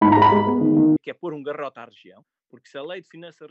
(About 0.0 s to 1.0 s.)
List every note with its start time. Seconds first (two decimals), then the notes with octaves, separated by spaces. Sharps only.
0.01 G#2 B5
0.12 A#5
0.17 G#3
0.22 B5
0.32 G#3
0.47 B3
0.61 D#3
0.76 D#3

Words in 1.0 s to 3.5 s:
que é pôr um garrote à região, porque se a lei de finanças